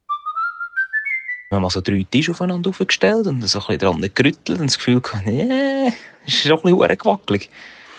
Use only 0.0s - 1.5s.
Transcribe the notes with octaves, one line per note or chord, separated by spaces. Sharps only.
D6
D#6
E6
F6
F6
G6
A6
C#7
C7
B6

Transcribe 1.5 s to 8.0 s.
haben wir mal so drei Tische aufeinander aufgestellt und so ein bisschen dran gerüttelt und das Gefühl gehabt, nee, ist schon ein bisschen gewackelig.